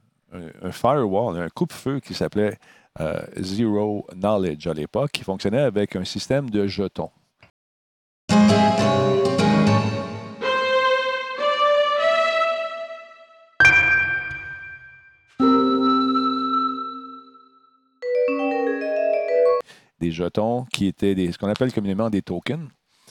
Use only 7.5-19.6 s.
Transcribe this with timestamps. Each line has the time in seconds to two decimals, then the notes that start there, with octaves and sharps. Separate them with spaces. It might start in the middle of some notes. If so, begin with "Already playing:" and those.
8.29 B2 G#3 C5 G#5
8.48 C4 G#4 E5 G#5
8.78 G2 C3 C5 C#5
9.25 C4
9.38 D2 B2 D#3 G#3 C#4
9.67 A2 C4 C#5 A5
10.42 C5
11.38 D5
11.99 E5
13.60 G6 D7
15.40 C4 G4 A#4 E6
18.02 B4
18.15 D5
18.28 C#4
18.39 G5
18.51 A#4
18.67 G#4
18.81 D#5
18.96 E5
19.13 D5
19.28 B4
19.45 C#6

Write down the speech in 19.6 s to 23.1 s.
Des jetons qui étaient des, ce qu'on appelle communément des tokens.